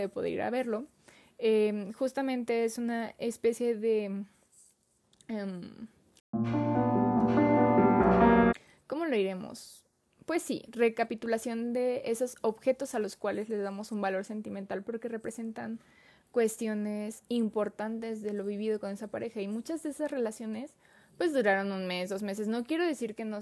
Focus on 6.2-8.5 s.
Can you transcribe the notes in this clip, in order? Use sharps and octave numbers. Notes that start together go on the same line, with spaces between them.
A#2
D4
B3
G3
A#2
D4
B3
G3
B1
A#3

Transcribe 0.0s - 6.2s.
de poder ir a verlo. Eh, justamente es una especie de... Em,